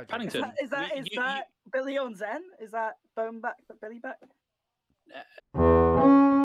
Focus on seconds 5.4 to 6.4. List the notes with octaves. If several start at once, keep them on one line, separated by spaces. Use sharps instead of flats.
E2
C#4